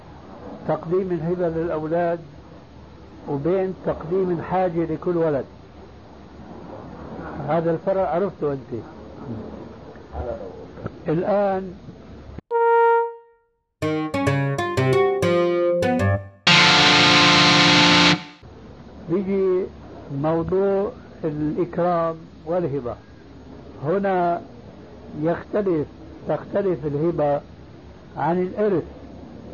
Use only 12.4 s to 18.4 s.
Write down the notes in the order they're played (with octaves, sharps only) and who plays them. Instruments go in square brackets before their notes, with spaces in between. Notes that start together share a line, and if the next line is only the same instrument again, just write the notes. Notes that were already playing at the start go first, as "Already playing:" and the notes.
[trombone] A#4
[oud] D#3
C#4
C#3
F4
C3
F#4
F3
B3
G2
[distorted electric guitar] D3 F3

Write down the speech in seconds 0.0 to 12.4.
تقديم الهبة للأولاد وبين تقديم الحاجة لكل ولد. هذا الفرق عرفته أنت. الآن